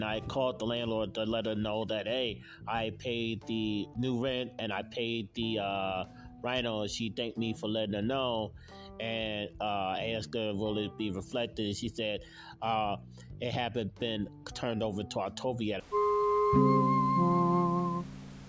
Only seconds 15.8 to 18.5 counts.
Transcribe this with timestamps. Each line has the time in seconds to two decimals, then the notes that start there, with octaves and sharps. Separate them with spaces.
15.92 G#4 C6
16.53 C#3 G3 C4
17.14 F3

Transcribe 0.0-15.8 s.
I called the landlord to let her know that hey, I paid the new rent and I paid the uh, rhino, and she thanked me for letting her know. And uh, asked her, will it be reflected? And she said, uh, it haven't been turned over to October yet.